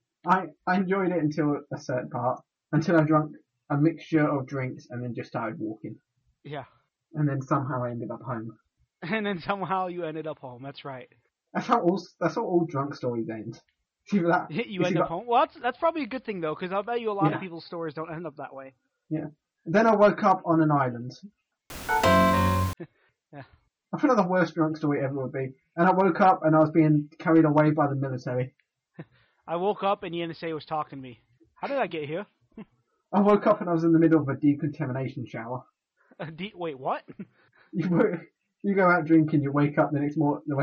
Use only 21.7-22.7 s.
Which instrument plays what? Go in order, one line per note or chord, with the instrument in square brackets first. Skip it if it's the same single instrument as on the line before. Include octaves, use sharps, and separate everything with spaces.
[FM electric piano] A4 A#4 F#5
[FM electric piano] F#2 E3 A#3 [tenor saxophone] E4 [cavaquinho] C5
[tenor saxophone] F#3